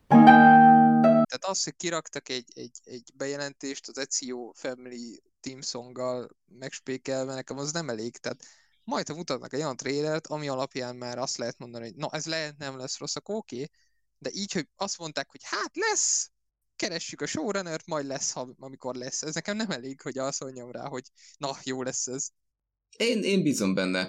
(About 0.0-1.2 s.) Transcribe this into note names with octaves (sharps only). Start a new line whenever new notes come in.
D#3 A#3 D#4 G#5
G5
E5